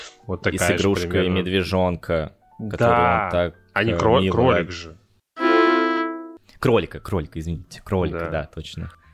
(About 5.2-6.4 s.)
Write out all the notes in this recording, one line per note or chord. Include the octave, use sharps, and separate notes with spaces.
C4 E4 F4 A4